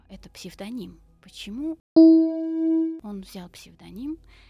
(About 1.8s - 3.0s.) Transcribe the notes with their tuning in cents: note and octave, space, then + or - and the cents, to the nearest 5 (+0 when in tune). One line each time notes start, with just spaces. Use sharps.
E4 -30